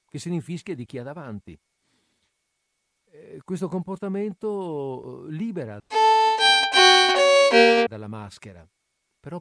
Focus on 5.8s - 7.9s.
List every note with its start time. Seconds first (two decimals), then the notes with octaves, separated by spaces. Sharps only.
5.92 A4
6.40 G5
6.73 F#4 G5
7.16 C#5
7.52 A#3 G4